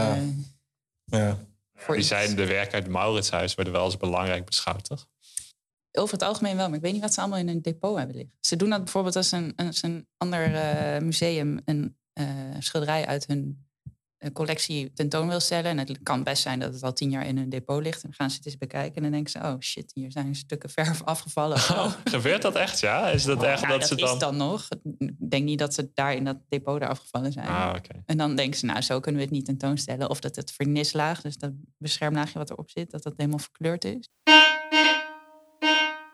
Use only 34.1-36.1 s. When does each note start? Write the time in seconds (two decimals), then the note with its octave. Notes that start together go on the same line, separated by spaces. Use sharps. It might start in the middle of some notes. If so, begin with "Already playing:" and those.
34.27 D#4
34.72 D#4
35.62 D#4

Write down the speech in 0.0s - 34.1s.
Voor, eh, Ja. voor Die iets. zijn de werken uit het Mauritshuis worden wel als belangrijk beschouwd, toch? Over het algemeen wel, maar ik weet niet wat ze allemaal in een depot hebben liggen. Ze doen dat bijvoorbeeld als een, als een ander eh, museum een eh, schilderij uit hun eh, collectie tentoon wil stellen. En het kan best zijn dat het al tien jaar in hun depot ligt. En dan gaan ze het eens bekijken en dan denken ze, oh shit, hier zijn stukken verf afgevallen. Oh, gebeurt dat echt, ja? Is dat echt Ja, dat, dat ze is dan... dan nog. Ik denk niet dat ze daar in dat depot daar afgevallen zijn. Ah. En dan denken ze, nou, zo kunnen we het niet tentoonstellen. Of dat het vernislaag, dus dat beschermlaagje wat erop zit, dat dat helemaal verkleurd is.